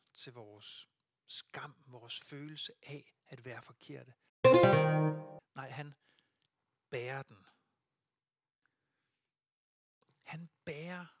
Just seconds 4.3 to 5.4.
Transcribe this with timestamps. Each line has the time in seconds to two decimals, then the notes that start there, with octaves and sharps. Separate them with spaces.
4.45 C4
4.54 F4
4.63 G3
4.72 D#3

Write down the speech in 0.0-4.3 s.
til vores skam, vores følelse af at være forkerte.